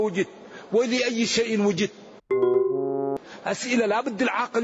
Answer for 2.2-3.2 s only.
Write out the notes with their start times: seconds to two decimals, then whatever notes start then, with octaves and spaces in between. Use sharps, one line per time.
2.31 B2 G4
2.42 F#4
2.54 G4
2.68 C#3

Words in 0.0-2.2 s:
وجدت؟ ولأي شيء وجدت؟